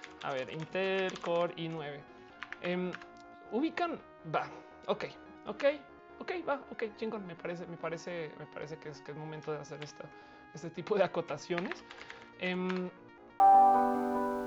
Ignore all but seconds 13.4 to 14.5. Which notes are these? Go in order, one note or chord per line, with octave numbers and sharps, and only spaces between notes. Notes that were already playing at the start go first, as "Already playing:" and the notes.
Already playing: G3 D4 G4 A4
B3
B3
D4
B3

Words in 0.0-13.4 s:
a ver, Intel Core i9 em, ubican, va, ok, ok, ok, va, ok, chingón. Me parece, me parece, me parece que es que es momento de hacer esta, este tipo de acotaciones. Eh,